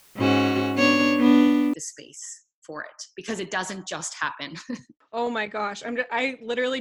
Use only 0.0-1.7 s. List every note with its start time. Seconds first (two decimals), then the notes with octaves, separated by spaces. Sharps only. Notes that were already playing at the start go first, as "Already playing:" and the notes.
0.17 G#2 C#4 F#4
0.75 B3 D4 C#5
1.19 B3 D4